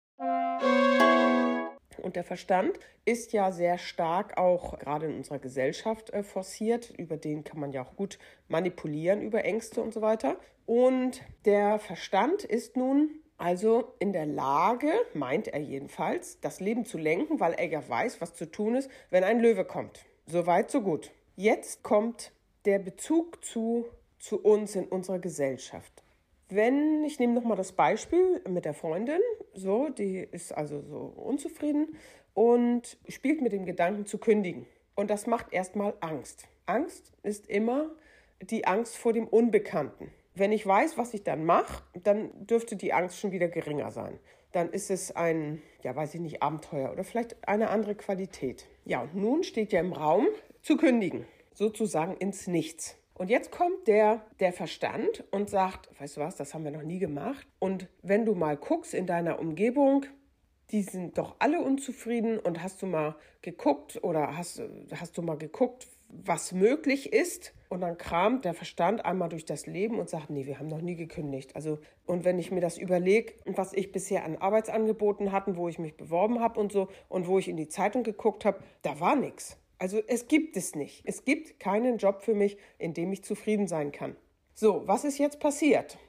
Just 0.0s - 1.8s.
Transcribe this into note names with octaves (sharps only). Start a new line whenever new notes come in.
C4 F5
B3 C5 C#5
E4 G#4 C#6